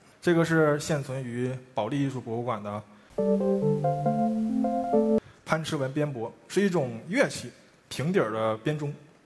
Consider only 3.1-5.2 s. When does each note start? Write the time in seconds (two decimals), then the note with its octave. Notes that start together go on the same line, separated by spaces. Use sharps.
3.18 G3 A4 D5
3.40 G4 C5
3.62 D3 A4
3.84 C5 F5
4.06 A3 C5 F5
4.50 C4
4.64 C5 F5
4.84 F5
4.93 A3 A4 D5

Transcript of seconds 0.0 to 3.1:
这个是现存于保利艺术博物馆的